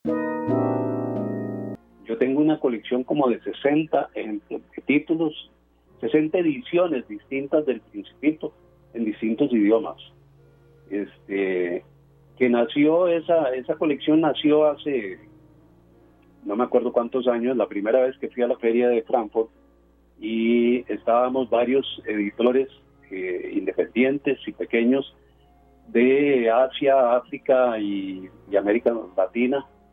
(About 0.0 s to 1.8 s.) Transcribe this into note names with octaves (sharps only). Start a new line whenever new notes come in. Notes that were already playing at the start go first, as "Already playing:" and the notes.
A#3 D#4 B4 D#5
A#2 C4 D4 F#4 G4 E5
G#3 D#5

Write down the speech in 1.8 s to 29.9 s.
Yo tengo una colección como de 60 títulos, 60 ediciones distintas del Principito en distintos idiomas. Este, que nació, esa, esa colección nació hace, no me acuerdo cuántos años, la primera vez que fui a la feria de Frankfurt, y estábamos varios editores eh, independientes y pequeños de Asia, África y, América Latina,